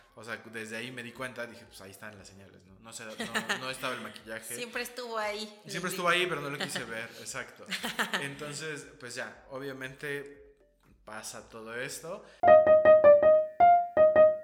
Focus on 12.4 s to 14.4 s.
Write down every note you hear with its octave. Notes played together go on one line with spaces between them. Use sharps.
F5
D#5
D#5
D#5
D5
D#5
F5
D#5
D#5